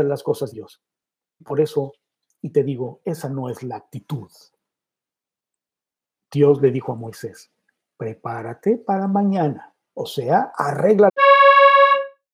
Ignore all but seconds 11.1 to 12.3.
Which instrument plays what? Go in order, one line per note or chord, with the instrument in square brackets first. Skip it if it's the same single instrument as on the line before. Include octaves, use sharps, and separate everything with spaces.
[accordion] C#5